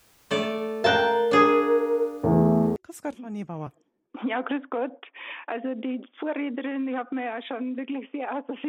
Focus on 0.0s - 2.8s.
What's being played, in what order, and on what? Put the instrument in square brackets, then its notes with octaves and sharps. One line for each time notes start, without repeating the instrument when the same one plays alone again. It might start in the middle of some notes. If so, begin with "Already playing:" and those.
[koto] A3 D5
[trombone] A#4 [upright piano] F5 A#5 F#6 [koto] G5 A5
[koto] D4 G#4
[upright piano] E2 [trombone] A3